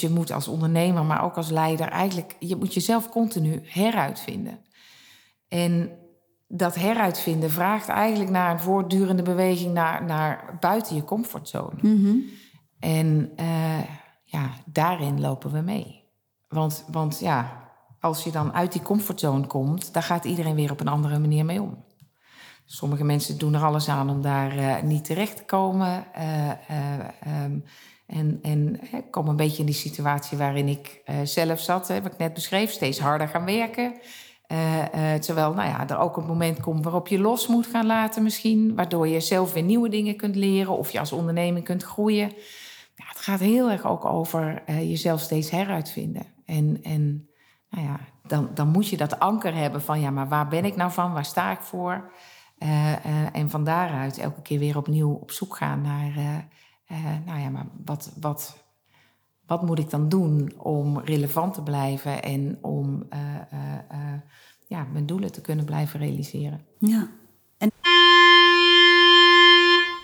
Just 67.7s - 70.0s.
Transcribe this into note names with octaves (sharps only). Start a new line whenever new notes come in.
F4 C6